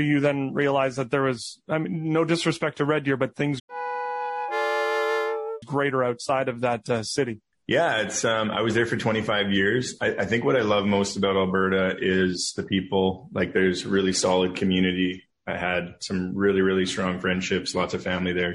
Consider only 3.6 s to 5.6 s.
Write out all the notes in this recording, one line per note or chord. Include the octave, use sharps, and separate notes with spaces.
B4 G#5
F4 A4 D5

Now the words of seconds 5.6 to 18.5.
greater outside of that uh, city? Yeah, it's um I was there for 25 years. I, I think what I love most about Alberta is the people. Like there's really solid community. I had some really, really strong friendships, lots of family there.